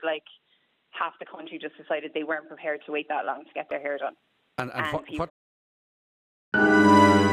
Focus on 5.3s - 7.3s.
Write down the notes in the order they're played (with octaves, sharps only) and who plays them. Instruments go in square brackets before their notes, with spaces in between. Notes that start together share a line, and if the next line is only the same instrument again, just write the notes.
[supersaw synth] G2 B5 [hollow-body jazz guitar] G#3 D#4 G4 [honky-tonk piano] F#6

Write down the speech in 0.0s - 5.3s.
like half the country just decided they weren't prepared to wait that long to get their hair done. And, and, and what, people what?